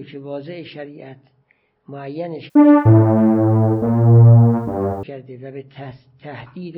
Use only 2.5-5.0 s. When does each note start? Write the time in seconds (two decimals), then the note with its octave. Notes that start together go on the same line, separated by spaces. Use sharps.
2.55 D4
2.85 A2
3.82 A#2
4.67 G2